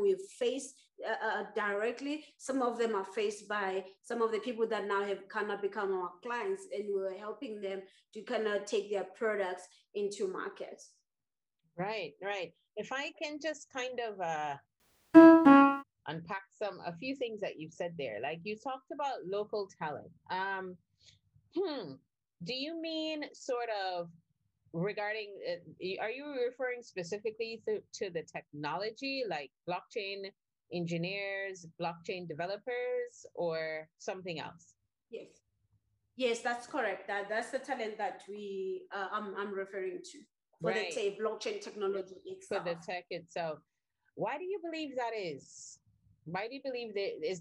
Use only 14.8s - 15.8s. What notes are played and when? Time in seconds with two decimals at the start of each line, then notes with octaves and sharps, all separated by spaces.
15.15 E4
15.46 C#4